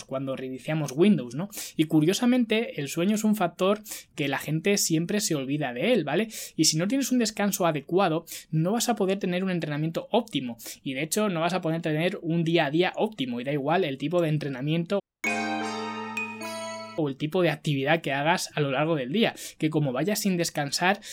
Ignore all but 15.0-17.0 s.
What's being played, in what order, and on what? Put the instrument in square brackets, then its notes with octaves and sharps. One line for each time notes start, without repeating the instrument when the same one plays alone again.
[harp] A2 G#4 F5 [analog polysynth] D#4 C5 G5 [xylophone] C#7 D#7
[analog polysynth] A4 A#5 D#6
[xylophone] D#7
[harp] E4 [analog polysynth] E5 B5 C#7